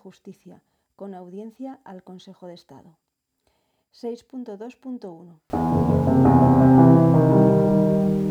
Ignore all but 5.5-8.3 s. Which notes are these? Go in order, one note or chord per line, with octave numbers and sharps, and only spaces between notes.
E2
F#1
F#1
C3
E2
C3
C3
E3
C3
D#3
G3
D#3
G3
G3
D#3